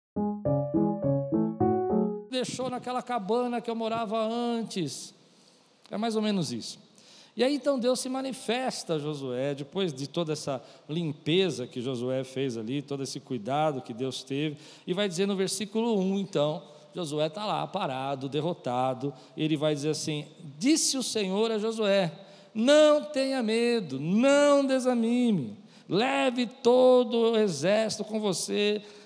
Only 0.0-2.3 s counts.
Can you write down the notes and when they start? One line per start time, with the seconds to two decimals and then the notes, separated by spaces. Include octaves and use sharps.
0.16 G#3
0.45 C#3 D5
0.74 E3 G#3
1.02 C#3 C#5
1.32 E3 A3
1.60 A2 F#4
1.90 F#3 A3 G#4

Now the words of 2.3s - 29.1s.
deixou naquela cabana que eu morava antes? É mais ou menos isso. E aí então Deus se manifesta a Josué, depois de toda essa limpeza que Josué fez ali, todo esse cuidado que Deus teve, e vai dizer no versículo 1, então, Josué está lá parado, derrotado, ele vai dizer assim: Disse o Senhor a Josué: Não tenha medo, não desanime, leve todo o exército com você